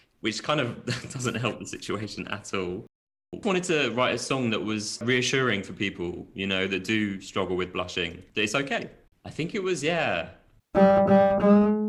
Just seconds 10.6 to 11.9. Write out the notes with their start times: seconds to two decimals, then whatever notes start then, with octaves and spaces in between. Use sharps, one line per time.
10.74 G3
11.08 G3
11.40 G#3